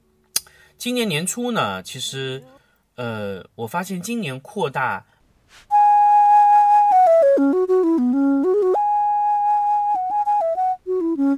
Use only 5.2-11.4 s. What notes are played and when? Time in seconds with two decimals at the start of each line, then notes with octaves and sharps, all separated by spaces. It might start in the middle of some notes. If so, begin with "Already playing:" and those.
5.71 G#5
6.92 F#5
7.07 E5
7.23 C#5
7.38 C#4
7.53 F#4
7.68 F#4
7.83 E4
7.98 B3
8.13 C#4
8.44 F#4
8.54 G#4
8.62 F#4
8.75 G#5
9.96 F#5
10.11 G#5
10.26 G#5
10.41 E5
10.56 F#5
10.87 F#4
11.01 E4
11.17 C#4